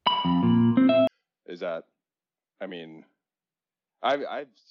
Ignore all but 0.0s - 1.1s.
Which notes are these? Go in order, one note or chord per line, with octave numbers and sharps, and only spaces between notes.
B5
F2
A#2
C4
E5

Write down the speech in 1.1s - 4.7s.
Is that I mean I've I've